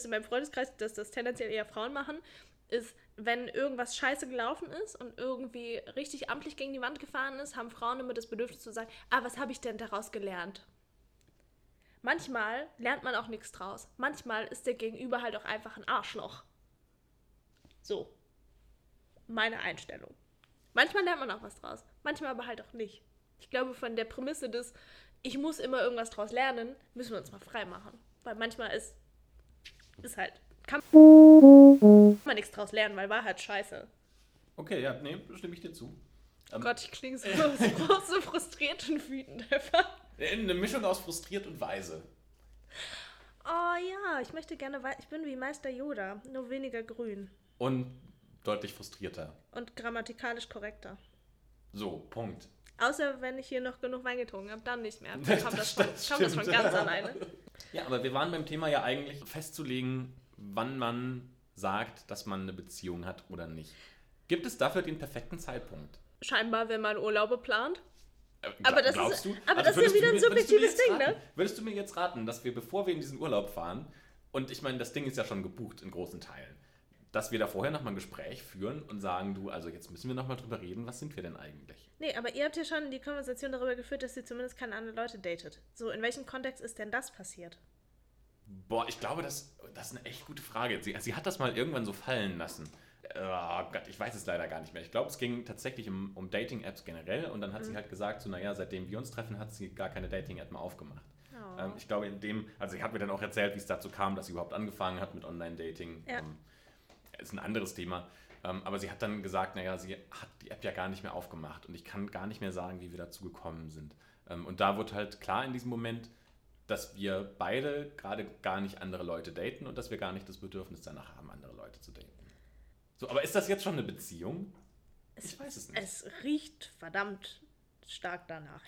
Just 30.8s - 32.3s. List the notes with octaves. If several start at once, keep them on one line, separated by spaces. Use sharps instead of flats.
D#4
C#4
G#3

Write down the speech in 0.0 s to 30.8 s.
in meinem Freundeskreis, dass das tendenziell eher Frauen machen, ist, wenn irgendwas scheiße gelaufen ist und irgendwie richtig amtlich gegen die Wand gefahren ist, haben Frauen immer das Bedürfnis zu sagen, ah, was habe ich denn daraus gelernt? Manchmal lernt man auch nichts draus. Manchmal ist der Gegenüber halt auch einfach ein Arschloch. So. Meine Einstellung. Manchmal lernt man auch was draus. Manchmal aber halt auch nicht. Ich glaube, von der Prämisse des, ich muss immer irgendwas draus lernen, müssen wir uns mal frei machen. Weil manchmal ist, ist halt, kann